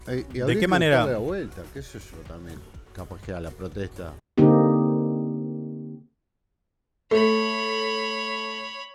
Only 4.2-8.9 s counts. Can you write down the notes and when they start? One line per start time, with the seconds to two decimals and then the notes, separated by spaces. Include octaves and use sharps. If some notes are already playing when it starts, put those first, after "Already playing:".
4.38 D3 A#3 C4 D#4 G4
7.11 A3 C#5 B5